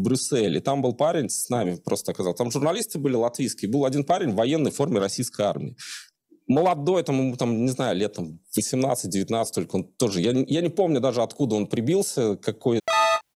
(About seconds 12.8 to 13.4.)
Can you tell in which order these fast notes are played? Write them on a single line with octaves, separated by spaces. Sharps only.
E5 D#6 A5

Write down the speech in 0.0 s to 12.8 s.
Брюссель, и там был парень с нами, просто оказался. Там журналисты были латвийские. Был один парень в военной форме российской армии молодой, там, ему, там, не знаю, лет там, 18-19 только он тоже. Я, я не помню даже, откуда он прибился, какое